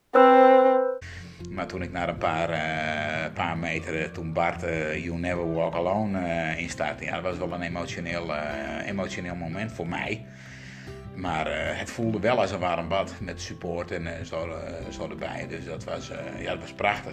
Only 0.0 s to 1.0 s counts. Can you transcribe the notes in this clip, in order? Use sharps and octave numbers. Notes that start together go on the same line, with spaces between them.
C4 B4 C5 E6